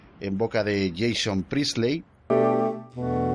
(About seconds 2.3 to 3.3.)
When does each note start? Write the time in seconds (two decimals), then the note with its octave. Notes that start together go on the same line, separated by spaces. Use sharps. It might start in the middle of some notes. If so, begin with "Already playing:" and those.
Already playing: B2 A3 D4 G4
2.94 E2 B2 A3 D4 F#4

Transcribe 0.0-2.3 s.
en boca de Jason Priestley